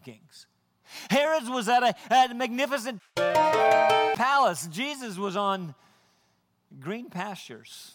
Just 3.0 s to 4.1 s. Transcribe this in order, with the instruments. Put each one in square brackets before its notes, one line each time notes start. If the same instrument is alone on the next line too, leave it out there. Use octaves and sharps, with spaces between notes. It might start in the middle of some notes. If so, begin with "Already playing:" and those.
[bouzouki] F3 [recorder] D5
[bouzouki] D#4 [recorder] D#5
[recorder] D#5
[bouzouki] A3
[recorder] G5
[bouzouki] D#4
A4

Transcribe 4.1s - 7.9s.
palace. Jesus was on green pastures.